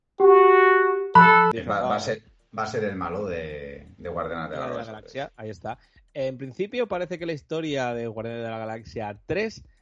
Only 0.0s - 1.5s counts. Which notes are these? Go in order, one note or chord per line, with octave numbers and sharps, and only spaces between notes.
F#4 G4
F3 A4 B5 F#6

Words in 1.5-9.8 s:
Va, va a ser, va a ser el malo de, de Guardianes de la, de la. Galaxia, ahí está. En principio parece que la historia de Guardianes de la Galaxia 3